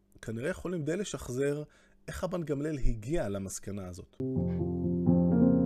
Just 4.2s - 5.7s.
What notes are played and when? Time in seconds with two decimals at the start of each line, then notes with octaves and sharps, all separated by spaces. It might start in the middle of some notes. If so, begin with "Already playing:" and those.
Already playing: C3
4.36 F2
4.59 F3
4.83 F3
5.06 F2 C4
5.29 C#3 A#3
5.41 C4